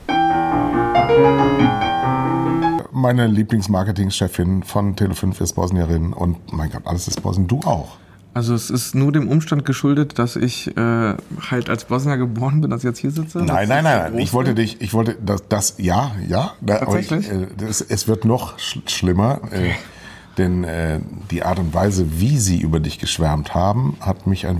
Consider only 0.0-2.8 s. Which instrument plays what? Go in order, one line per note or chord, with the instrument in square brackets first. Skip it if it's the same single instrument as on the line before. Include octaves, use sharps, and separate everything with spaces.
[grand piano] E3 G5
E2
A#1
A#2
C#2 F5
A#4
C#3
G#4
A#1 G#4
G#2 G5
E2 G5
C3
E3
E3
G#5